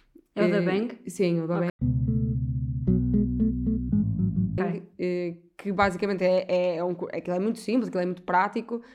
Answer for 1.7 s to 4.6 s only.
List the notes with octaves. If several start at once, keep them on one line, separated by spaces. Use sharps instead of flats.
C#2 B2 B3
A3
B1 B2 F#3
G#3
A3
A3
A1 G#2 G#3
F#3
F#3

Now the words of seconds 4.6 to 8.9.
Bang. eh, Que basicamente é, é, é um, aquilo é muito simples, aquilo é muito prático,